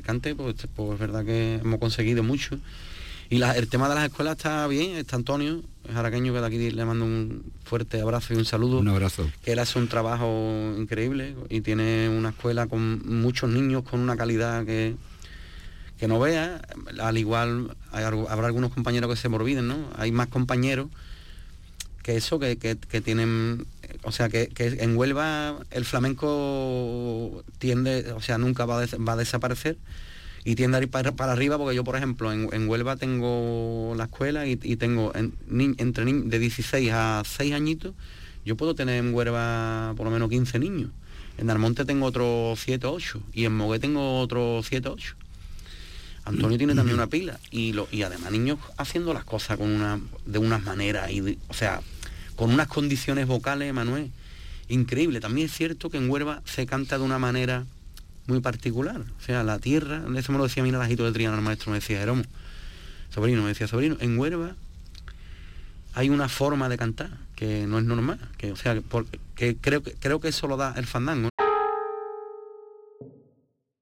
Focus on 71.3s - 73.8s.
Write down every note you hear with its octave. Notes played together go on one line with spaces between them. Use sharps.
G#4 A4 G5 G#5 A#5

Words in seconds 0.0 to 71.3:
cante, pues, pues es verdad que hemos conseguido mucho. Y la- el tema de las escuelas está bien, está Antonio, es araqueño, que de aquí le mando un fuerte abrazo y un saludo Un abrazo. que él hace un trabajo increíble y tiene una escuela con muchos niños con una calidad que, que no vea. Al igual hay habrá algunos compañeros que se me olviden, ¿no? Hay más compañeros que eso, que, que- tienen, o sea, que, que en Huelva el flamenco tiende, o sea, nunca va a, va a desaparecer y tiende a ir para, para arriba porque yo, por ejemplo, en, en Huelva tengo la escuela y, y tengo en- entre de 16 a 6 añitos, yo puedo tener en Huelva por lo menos 15 niños. En Almonte tengo otros 7 o 8 y en Mogué tengo otros 7 o 8. Antonio tiene también una pila y, lo, y además niños haciendo las cosas con una, de unas maneras, y de- o sea, con unas condiciones vocales, Manuel, increíble. También es cierto que en Huelva se canta de una manera muy particular. O sea, la tierra, eso me lo decía a mí el ajito de Triana, el maestro me decía, Jeromo, sobrino, me decía, sobrino, en Huelva hay una forma de cantar que no es normal, que o sea, por- que creo que creo que eso lo da el fandango,